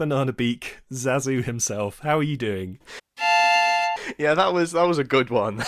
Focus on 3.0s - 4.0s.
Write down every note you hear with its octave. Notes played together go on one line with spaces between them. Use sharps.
F5 A5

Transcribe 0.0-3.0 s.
Banana Beak, Zazu himself, how are you doing?